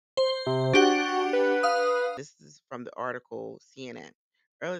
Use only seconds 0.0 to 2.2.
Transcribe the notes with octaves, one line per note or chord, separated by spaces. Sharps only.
C5
C3
D4 F#4 G4 F#5
B4
F5 D#6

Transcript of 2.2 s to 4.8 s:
this is from the article CNN. Earlier